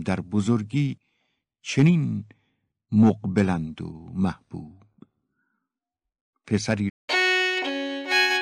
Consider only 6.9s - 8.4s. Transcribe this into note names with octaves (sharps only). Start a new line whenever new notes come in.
F#4
C#4
F#4 G#5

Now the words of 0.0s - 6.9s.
در بزرگی چنین مقبلند و محبوب. پسری